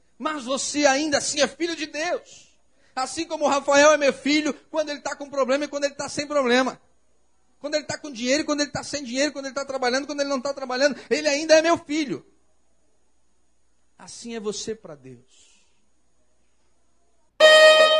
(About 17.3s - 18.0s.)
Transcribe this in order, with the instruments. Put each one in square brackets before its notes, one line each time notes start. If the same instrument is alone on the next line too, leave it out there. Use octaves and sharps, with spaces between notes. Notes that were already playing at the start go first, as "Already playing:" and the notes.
[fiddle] D#5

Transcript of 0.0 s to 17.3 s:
mas você ainda assim é filho de Deus. Assim como o Rafael é meu filho quando ele está com problema e quando ele está sem problema. Quando ele está com dinheiro, quando ele está sem dinheiro, quando ele está trabalhando, quando ele não está trabalhando, ele ainda é meu filho. Assim é você para Deus.